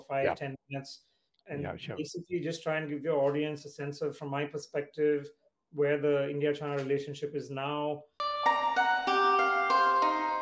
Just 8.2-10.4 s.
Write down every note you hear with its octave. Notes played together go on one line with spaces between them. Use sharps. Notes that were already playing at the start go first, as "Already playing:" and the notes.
Already playing: D5
A#5
F#5
G4
F5
C5
D#4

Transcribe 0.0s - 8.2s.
five yeah. ten minutes and yeah, sure. basically just try and give your audience a sense of, from my perspective, where the India-China relationship is now